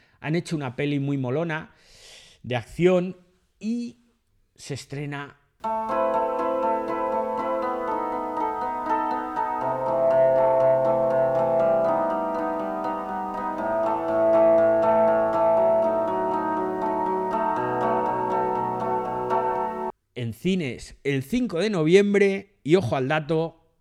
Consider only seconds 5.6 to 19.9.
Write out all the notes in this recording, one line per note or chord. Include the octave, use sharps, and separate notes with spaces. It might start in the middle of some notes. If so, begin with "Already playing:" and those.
A3
C4 E4 B4
A3
C4 E4 B4
A3
C4 E4 B4
A3
C4 E4 B4
B3
D#4 A4
B3
D#4 A4
B3
D#4 A4
B3
D#4 A4
C3
E3 A3
C3
E3 A3
C3
E3 A3
C3
E3 A3
G3
B3 D#4
G3
B3 D#4
G3
B3 D#4
G3
B3 D#4
A2
E3 A3
A2
E3 A3
A2
E3 A3
A2
E3 A3
F#3
A3 D#4
F#3
A3 D#4
F#3
A3 D#4
F#3
A3 D#4
B2
F#3 A3
B2
F#3 A3
B2
F#3 A3
B2
F#3 A3
F#3